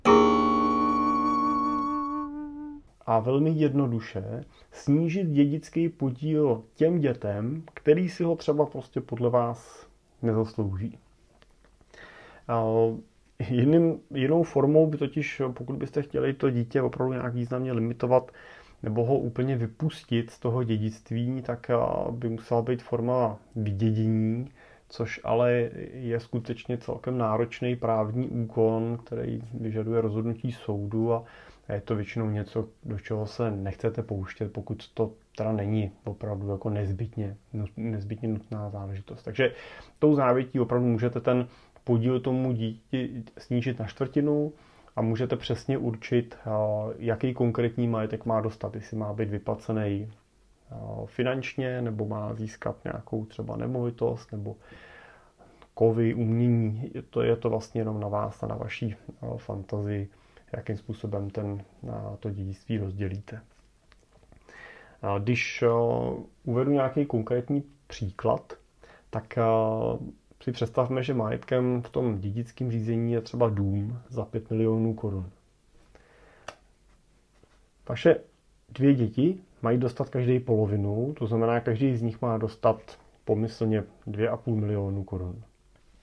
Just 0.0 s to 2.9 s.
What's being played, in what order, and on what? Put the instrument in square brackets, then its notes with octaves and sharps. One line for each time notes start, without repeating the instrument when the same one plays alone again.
[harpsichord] D#2 [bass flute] D4 [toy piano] E4 G#4 A#4 [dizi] C#6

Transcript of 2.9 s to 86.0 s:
a velmi jednoduše snížit dědický podíl těm dětem, který si ho třeba prostě podle vás nezaslouží. Jiným, jinou formou by totiž, pokud byste chtěli to dítě opravdu nějak významně limitovat nebo ho úplně vypustit z toho dědictví, tak by musela být forma vydědění, což ale je skutečně celkem náročný právní úkon, který vyžaduje rozhodnutí soudu a je to většinou něco, do čeho se nechcete pouštět, pokud to teda není opravdu jako nezbytně, nezbytně nutná záležitost. Takže tou závětí opravdu můžete ten podíl tomu dítě snížit na čtvrtinu a můžete přesně určit, jaký konkrétní majetek má dostat, jestli má být vyplacený finančně, nebo má získat nějakou třeba nemovitost, nebo kovy, umění. To je to vlastně jenom na vás a na vaší fantazii, jakým způsobem ten, to dědictví rozdělíte. Když uvedu nějaký konkrétní příklad, tak si představme, že majetkem v tom dědickém řízení je třeba dům za 5 milionů korun. Vaše dvě děti mají dostat každý polovinu, to znamená, každý z nich má dostat pomyslně 2,5 milionu korun.